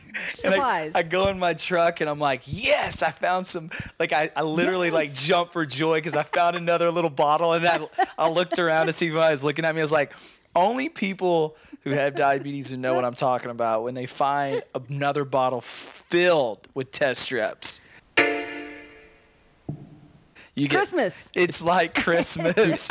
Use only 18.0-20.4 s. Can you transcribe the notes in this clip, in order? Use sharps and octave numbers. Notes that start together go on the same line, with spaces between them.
D4 E4 F4 A4 A#4 C#5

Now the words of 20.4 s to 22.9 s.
You get Christmas. It's like Christmas.